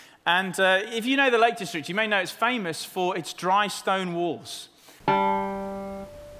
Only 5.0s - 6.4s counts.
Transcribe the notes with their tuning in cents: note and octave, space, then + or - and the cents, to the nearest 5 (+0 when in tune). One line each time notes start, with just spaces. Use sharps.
G3 +0 A5 +0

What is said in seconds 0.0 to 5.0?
And uh, if you know the Lake District, you may know it's famous for its dry stone walls.